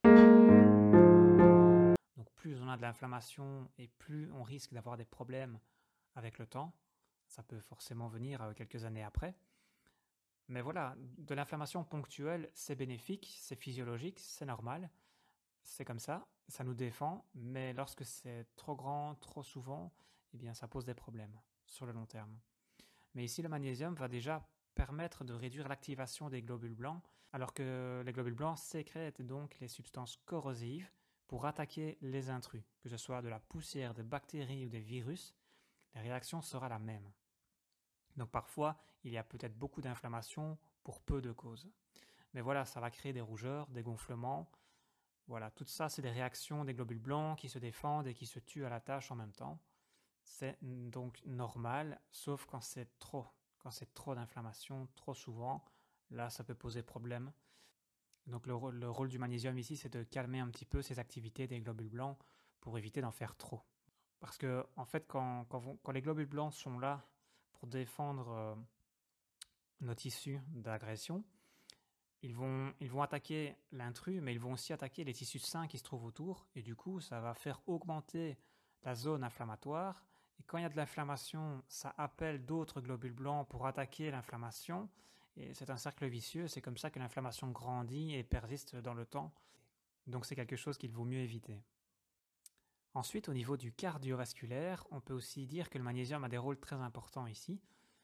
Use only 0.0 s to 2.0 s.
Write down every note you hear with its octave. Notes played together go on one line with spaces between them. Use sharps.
G#3 A#3
G#2
F3
F3